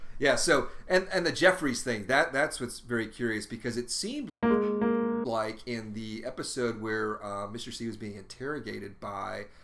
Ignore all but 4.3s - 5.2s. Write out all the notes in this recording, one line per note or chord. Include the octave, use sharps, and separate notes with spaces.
A#3
G#3
A#3